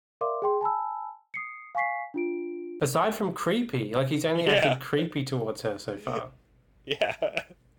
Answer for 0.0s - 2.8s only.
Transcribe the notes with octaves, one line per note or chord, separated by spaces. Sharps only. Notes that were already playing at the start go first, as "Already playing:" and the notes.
A#4 D5 E5 F5 C6 D6
G#4 G5 C6
G#5 A5 B5 E6
D#6 C7 C#7
F5 G#5 C#6 B6 C7
D4 F4 D7